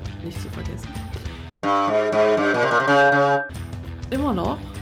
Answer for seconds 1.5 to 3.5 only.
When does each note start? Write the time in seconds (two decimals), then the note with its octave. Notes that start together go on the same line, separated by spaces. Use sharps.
1.63 G2
1.87 G#2
2.12 G#2
2.37 G2
2.54 A#2
2.63 C3
2.71 A#2
2.80 C3
2.88 C#3
3.12 C#3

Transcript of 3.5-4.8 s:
Immer noch